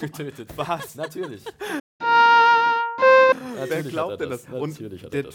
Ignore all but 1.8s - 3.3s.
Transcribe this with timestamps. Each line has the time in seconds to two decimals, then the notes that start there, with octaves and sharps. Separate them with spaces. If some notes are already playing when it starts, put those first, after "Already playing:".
2.05 A#4
3.00 C5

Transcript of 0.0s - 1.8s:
Getötet. Was? Natürlich.